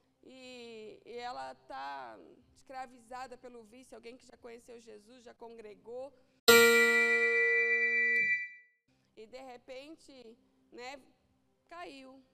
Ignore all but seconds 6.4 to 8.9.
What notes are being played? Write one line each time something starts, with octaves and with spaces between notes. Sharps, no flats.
A#3 B6 D7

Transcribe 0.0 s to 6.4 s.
E, e ela está escravizada pelo vício, alguém que já conheceu Jesus, já congregou,